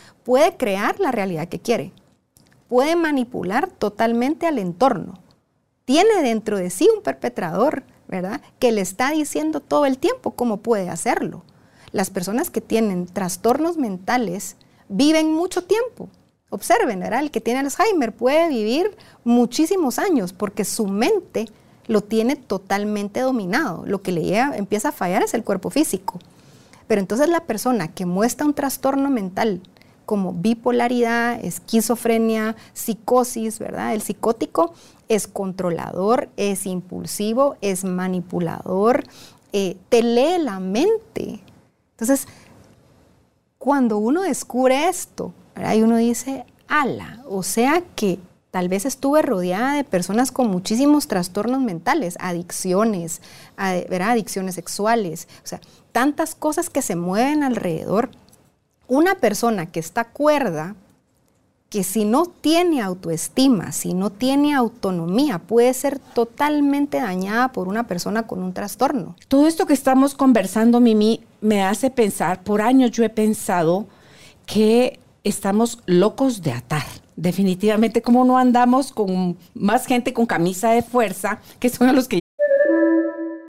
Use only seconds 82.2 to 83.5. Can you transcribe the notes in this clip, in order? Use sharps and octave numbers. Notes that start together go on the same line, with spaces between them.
D5
C#5
D5
E4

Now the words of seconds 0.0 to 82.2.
puede crear la realidad que quiere puede manipular totalmente al entorno. Tiene dentro de sí un perpetrador, ¿verdad? Que le está diciendo todo el tiempo cómo puede hacerlo. Las personas que tienen trastornos mentales viven mucho tiempo. Observen, ¿verdad? El que tiene Alzheimer puede vivir muchísimos años porque su mente lo tiene totalmente dominado. Lo que le llega, empieza a fallar es el cuerpo físico. Pero entonces la persona que muestra un trastorno mental como bipolaridad, esquizofrenia, psicosis, ¿verdad? El psicótico es controlador, es impulsivo, es manipulador, eh, te lee la mente. Entonces, cuando uno descubre esto, y uno dice, ala, o sea que tal vez estuve rodeada de personas con muchísimos trastornos mentales, adicciones, ¿verdad? adicciones sexuales, o sea, tantas cosas que se mueven alrededor. Una persona que está cuerda, que si no tiene autoestima, si no tiene autonomía, puede ser totalmente dañada por una persona con un trastorno. Todo esto que estamos conversando, Mimi, me hace pensar, por años yo he pensado que estamos locos de atar. Definitivamente, como no andamos con más gente con camisa de fuerza, que son los que